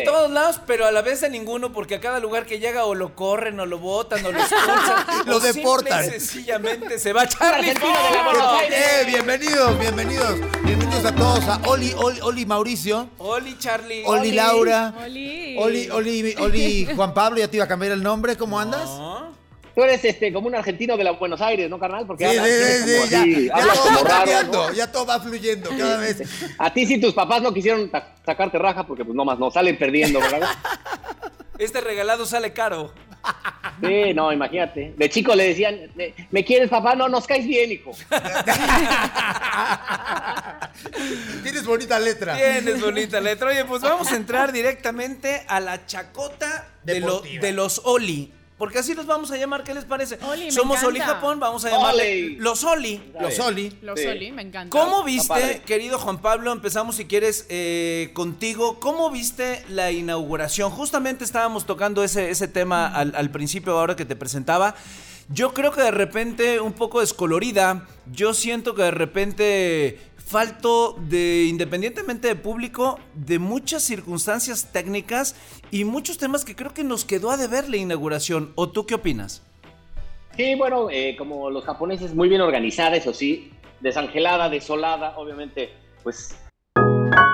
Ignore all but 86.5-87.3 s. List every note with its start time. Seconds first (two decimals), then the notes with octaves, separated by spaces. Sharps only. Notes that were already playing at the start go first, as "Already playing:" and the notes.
86.76 B2 G#3 B3 D#6 G#6
87.12 G#6
87.17 C#6 F#6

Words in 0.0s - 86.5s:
todos lados, pero a la vez de ninguno, porque a cada lugar que llega o lo corren, o lo botan, o lo expulsan. Lo deportan. sencillamente se va Charlie de la. Buenos Aires. Eh, bienvenidos, bienvenidos. Bienvenidos a todos a Oli, Oli, Oli Mauricio. Oli, Charlie. Oli, Laura. Oli. Oli, Oli, Oli Juan Pablo, ya te iba a cambiar el nombre, ¿cómo andas? No. Tú eres este, como un argentino de la Buenos Aires, ¿no, carnal? Porque Sí, sí, hablas- sí, como sí, ya, ya hablas todo como va cambiando, ¿no? ya todo va fluyendo cada vez. A ti si tus papás no quisieron sacarte raja porque pues nomás no, salen perdiendo, ¿verdad? Este regalado sale caro. Sí, no, imagínate. De chico le decían, ¿me quieres papá? No, nos caes bien, hijo. Tienes bonita letra. Tienes bonita letra. Oye, pues vamos a entrar directamente a la chacota de, lo- Deportiva. de los Oli. Porque así los vamos a llamar, ¿qué les parece? Oli, Somos Oli. Japón, vamos a llamarle Oli. los Oli. Los Oli. Los Sí. Oli, me encanta. ¿Cómo viste, querido Juan Pablo? Empezamos, si quieres, eh, contigo. ¿Cómo viste la inauguración? Justamente estábamos tocando ese, ese tema al, al principio, ahora que te presentaba. Yo creo que de repente un poco descolorida. Yo siento que de repente falto de, independientemente de público, de muchas circunstancias técnicas y muchos temas que creo que nos quedó a deber la inauguración. ¿O tú qué opinas? Sí, bueno, eh, como los japoneses, muy bien organizada, eso sí, desangelada, desolada, obviamente, pues